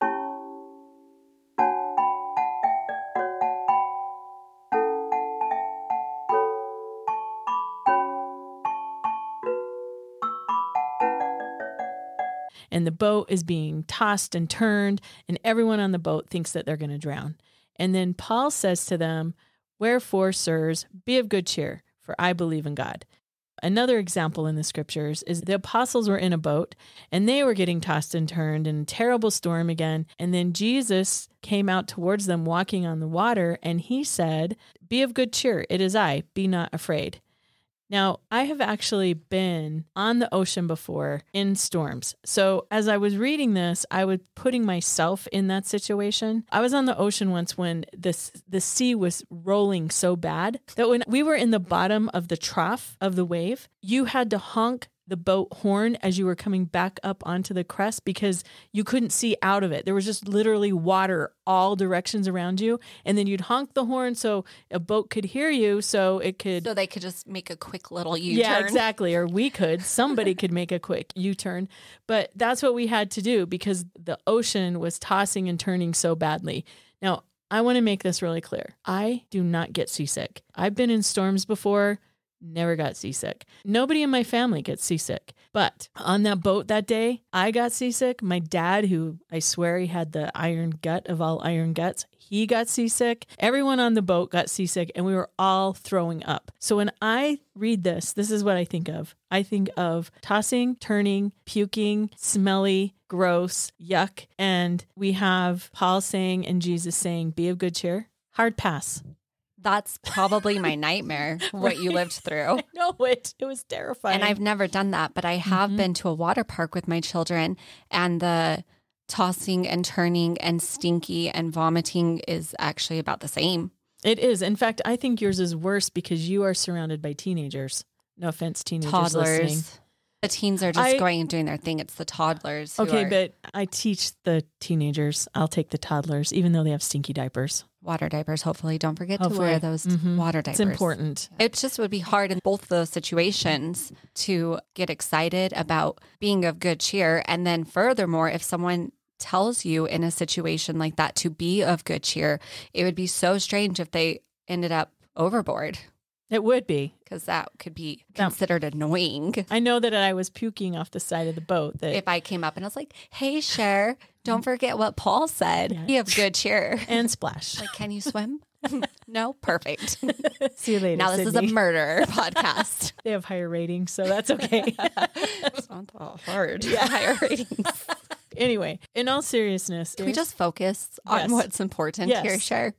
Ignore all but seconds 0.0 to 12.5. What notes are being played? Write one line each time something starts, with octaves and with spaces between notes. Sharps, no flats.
C#4 E4 G4 C#5 A5 C#6
D4 F#4 C#5 F#5 A5
G5 B5
F#5 A5
E5 G5
D5
F#4 C#5 D5 F#5
F#5 A5
G5 B5
C#4 E4 A4 F#5 A5
F#5 A5
A5
E5 G5
F#5 A5
F#4 A4 C#5 G5 B5
A5 C#6
B5 D6
C#4 F#4 C#5 G5 B5
A5 C#6
A5 C#6
F#4 B4
C#6 E6
B5 D6
F#5 A5
C#4 E4 B4 F#5 A5
D5 F#5
D5
C#5 E5
D5 F#5
D5 F#5